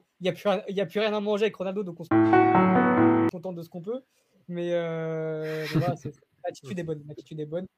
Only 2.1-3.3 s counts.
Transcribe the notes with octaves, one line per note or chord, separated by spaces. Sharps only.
A2
F#4
F#3
B3
A2